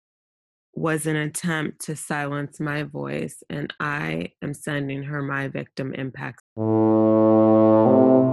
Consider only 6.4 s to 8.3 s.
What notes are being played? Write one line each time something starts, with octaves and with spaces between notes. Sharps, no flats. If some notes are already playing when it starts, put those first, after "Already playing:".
A2
C3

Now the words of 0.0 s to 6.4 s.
was an attempt to silence my voice. And I am sending her my victim impact